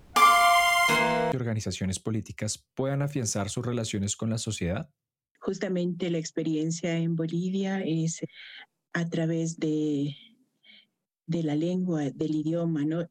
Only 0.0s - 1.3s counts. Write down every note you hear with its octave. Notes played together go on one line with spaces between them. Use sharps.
F5 C6 D6
E3 A#3 F#5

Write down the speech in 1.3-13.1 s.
y organizaciones políticas puedan afianzar sus relaciones con la sociedad? Justamente la experiencia en Bolivia es a través de de la lengua, del idioma, ¿no?